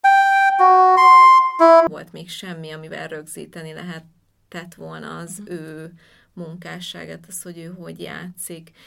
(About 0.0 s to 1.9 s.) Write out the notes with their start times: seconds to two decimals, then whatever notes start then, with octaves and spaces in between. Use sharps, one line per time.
0.04 G5
0.60 F#4
0.97 C6
1.60 E4